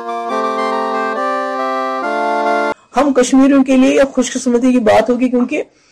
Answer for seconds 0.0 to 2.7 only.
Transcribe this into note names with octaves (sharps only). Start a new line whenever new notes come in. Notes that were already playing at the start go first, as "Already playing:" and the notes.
Already playing: A#3 F4
D6
A3 C4 G4 D6
D6
C6
A#5
C5
C4 G4 D5
E5
A3 D4 F4 F5
F5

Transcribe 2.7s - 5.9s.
ہم کشمیریوں کے لیے یہ خوش قسمتی کی بات ہوگی کیونکہ